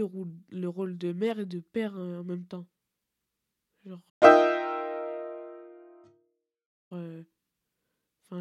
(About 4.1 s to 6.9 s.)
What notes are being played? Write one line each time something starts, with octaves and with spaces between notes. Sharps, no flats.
D#4 F4 A#4 D#5 E5 G5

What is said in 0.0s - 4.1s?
rôle, le rôle de mère et de père euh, en même temps. Genre.